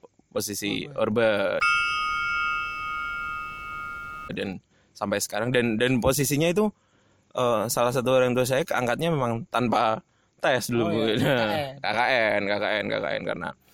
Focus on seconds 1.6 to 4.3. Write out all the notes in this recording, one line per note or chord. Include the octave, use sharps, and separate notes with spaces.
D#6 F6 C#7 E7